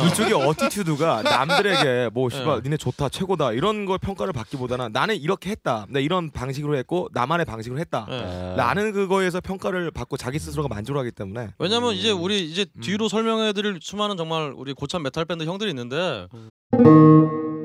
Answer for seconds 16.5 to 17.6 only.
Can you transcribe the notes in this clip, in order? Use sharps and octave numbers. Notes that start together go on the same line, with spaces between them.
C4
B3
D#3